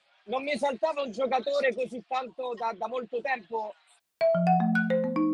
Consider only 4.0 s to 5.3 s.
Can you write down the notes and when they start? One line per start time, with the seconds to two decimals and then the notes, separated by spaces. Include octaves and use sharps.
4.21 E5
4.35 F3
4.47 F#5
4.60 A3
4.75 F#6
4.90 C5
5.04 B3
5.16 D#4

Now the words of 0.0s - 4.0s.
non mi esaltava un giocatore così tanto da, da, molto tempo